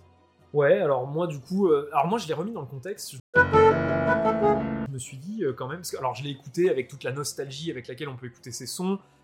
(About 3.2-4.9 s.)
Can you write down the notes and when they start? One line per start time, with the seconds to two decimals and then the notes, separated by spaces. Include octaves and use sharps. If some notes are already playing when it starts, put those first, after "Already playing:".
3.36 F#1 B4
3.53 F#1 A4
3.71 E3
3.89 E3
4.07 A3 B4
4.25 A3 A4
4.42 C#2 G#4
4.60 A3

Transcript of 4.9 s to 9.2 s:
me suis dit quand même, parce que alors je l'ai écouté avec toute la nostalgie avec laquelle on peut écouter ces sons,